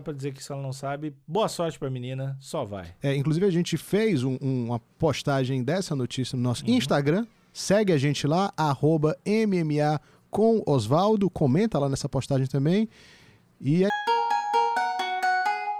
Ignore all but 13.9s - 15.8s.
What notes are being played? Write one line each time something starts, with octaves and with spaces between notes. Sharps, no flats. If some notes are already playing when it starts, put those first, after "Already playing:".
Already playing: G#5
A#4
G#5
A#4
F#5
F#4
F#5
G#4